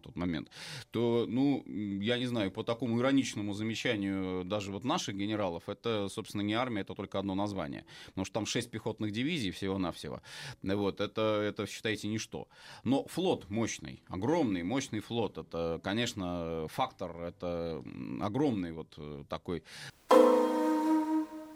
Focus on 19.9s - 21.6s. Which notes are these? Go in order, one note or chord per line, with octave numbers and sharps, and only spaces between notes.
A3 B3 D#4 C5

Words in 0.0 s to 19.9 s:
тот момент, то, ну, я не знаю, по такому ироничному замечанию даже вот наших генералов, это, собственно, не армия, это только одно название. Потому что там 6 пехотных дивизий всего-навсего. Вот, это, это, считайте, ничто. Но флот мощный, огромный, мощный флот, это, конечно, фактор, это огромный вот э, такой